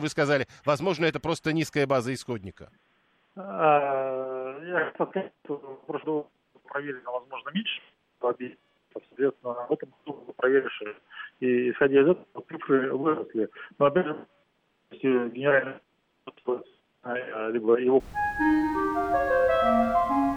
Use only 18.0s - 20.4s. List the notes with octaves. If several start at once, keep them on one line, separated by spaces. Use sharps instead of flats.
G#5
D#4
D#4
G4
F5
C#5
C5
E5
A#3
F5
C6
C#4